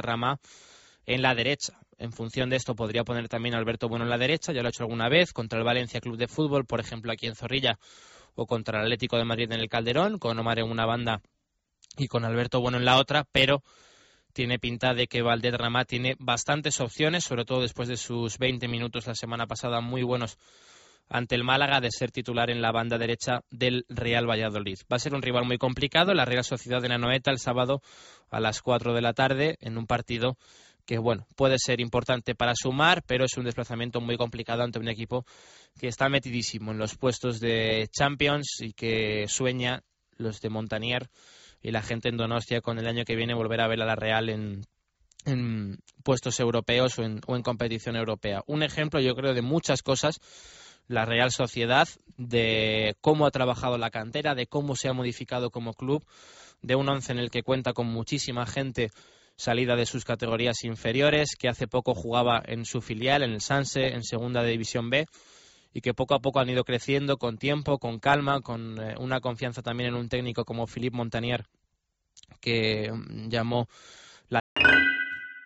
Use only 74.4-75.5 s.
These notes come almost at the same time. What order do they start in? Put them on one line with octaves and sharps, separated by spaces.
F7 D#7 F#6 G6 B6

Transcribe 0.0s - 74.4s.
Rama en la derecha. En función de esto podría poner también a Alberto Bueno en la derecha, ya lo ha hecho alguna vez, contra el Valencia Club de Fútbol, por ejemplo aquí en Zorrilla, o contra el Atlético de Madrid en el Calderón, con Omar en una banda y con Alberto Bueno en la otra, pero tiene pinta de que Valdez Ramá tiene bastantes opciones, sobre todo después de sus 20 minutos la semana pasada muy buenos ante el Málaga de ser titular en la banda derecha del Real Valladolid. Va a ser un rival muy complicado, la Real Sociedad de Nanoeta el sábado a las 4 de la tarde en un partido que bueno, puede ser importante para sumar, pero es un desplazamiento muy complicado ante un equipo que está metidísimo en los puestos de Champions y que sueña los de Montanier y la gente en Donostia con el año que viene volver a ver a la Real en, en puestos europeos o en, o en competición europea. Un ejemplo, yo creo, de muchas cosas la Real Sociedad, de cómo ha trabajado la cantera, de cómo se ha modificado como club, de un once en el que cuenta con muchísima gente salida de sus categorías inferiores, que hace poco jugaba en su filial, en el Sanse, en Segunda División B, y que poco a poco han ido creciendo con tiempo, con calma, con eh, una confianza también en un técnico como Philippe Montanier, que mm, llamó la